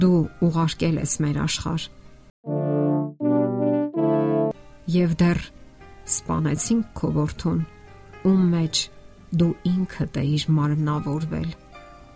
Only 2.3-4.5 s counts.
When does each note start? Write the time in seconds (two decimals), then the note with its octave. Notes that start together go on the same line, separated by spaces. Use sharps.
2.47 D3 F3 A3 D4
3.21 B2 G3 D4
3.59 D4
3.95 D3 F3 A3 E4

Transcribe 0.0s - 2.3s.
դու ուղարկել ես մեր աշխարհ։